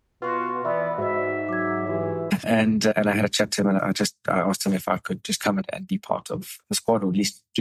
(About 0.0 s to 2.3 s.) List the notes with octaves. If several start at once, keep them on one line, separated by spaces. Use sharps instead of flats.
B2 F4 F#4 B4 C6
E3 B3 D5 E5 B5 E6
G#2 F#4 C5 D#5 E5
F#3 D6 G#6
E3 F#4 G4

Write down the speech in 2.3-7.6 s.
And, uh, and I had a chat to him and I just, I asked him if I could just come and be part of the squad or at least do